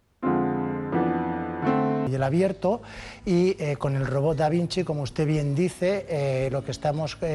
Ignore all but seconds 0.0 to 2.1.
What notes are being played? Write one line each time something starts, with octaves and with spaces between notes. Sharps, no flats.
F2 D3 G#3 C4 F4
F2 E3 B3 D4
D3 A3 C4